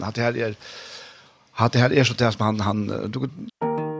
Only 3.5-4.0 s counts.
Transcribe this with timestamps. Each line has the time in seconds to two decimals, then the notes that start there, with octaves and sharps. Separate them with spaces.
3.61 D#2 A#4
3.78 D#3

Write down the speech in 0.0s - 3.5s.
At det her er, at det her er så det som han, han du,